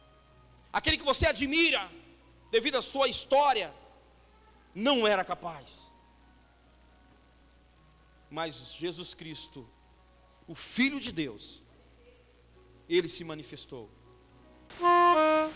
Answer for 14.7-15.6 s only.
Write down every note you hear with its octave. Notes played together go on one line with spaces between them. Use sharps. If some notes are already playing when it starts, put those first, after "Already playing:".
F4
D#4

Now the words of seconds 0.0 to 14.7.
Aquele que você admira, devido à sua história, não era capaz. Mas Jesus Cristo, o Filho de Deus, ele se manifestou.